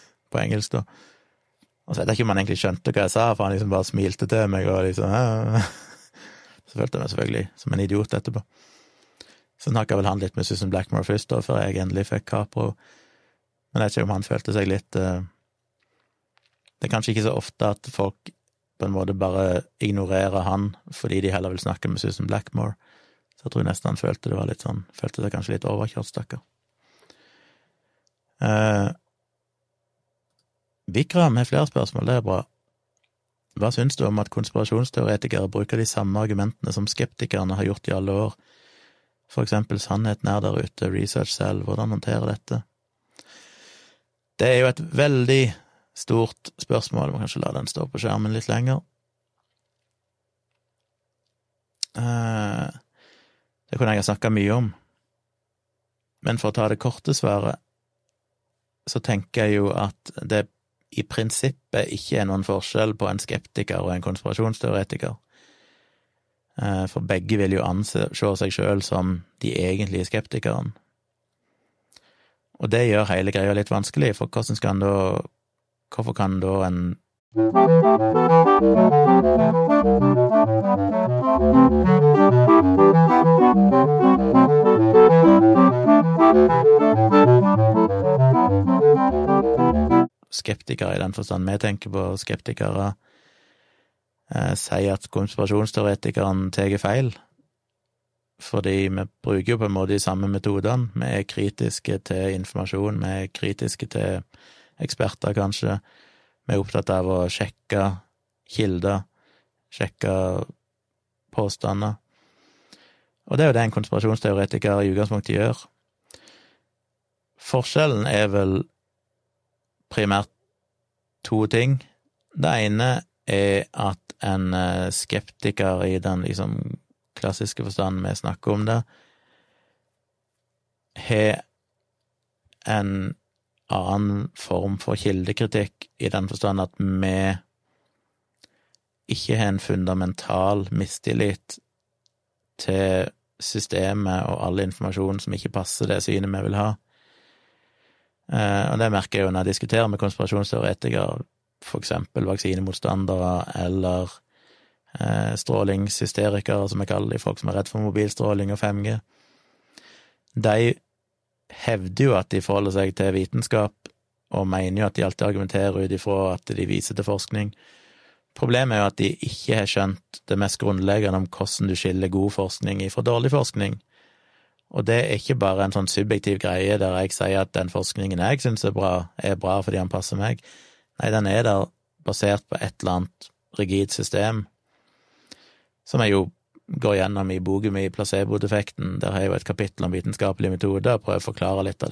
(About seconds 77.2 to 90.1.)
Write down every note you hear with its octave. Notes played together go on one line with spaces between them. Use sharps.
A2
F#3 A3 C4 G4
E3
A3 E4 G4
A2
E3 B3 F#4 A4
E3
B3 D4 G4
C2
B2 F#3 A3
D3
F#3 C4 G4
D2
C3 E3 A3
E3
A3 D4
C2
C3 G3 D4
B2
A3 D4
A2
G3 B3
G2
F#3 A3
B2
A3 C4
D2
C3 E3 A3 C4
D2
D3 F#3
D3
G3 D4 G4
B2
A3 E4 G4
F#2
E3 G3 D4 G4
E3
B3 E4 G4
E3
B3 D4 F#4
C2
C3 F#3 C4
D3
G3 C4 F#4
C2
B2 F#3 A3 C4
D3
G3 B3 F#4 A4
A2
F#3 B3 F#4 A4
E3
G3 C4 E4
A2
F#3 C4 G4
B2
A3 D4
E3
A3 E4 G4
D2
C3 E3
D3
A3 D4 A4
A2
G3 D4 A4
B2
G3 D4
A2
F#3 A3 E4 A4
G2
D3 F#3
C3
F#3 B3 E4
G2
F#3 A3 C4
D3
G3 C4
D2
D3 G3 C4 G4
C2
C3 E3 B3 E4
D2
C3 G3 B3 E4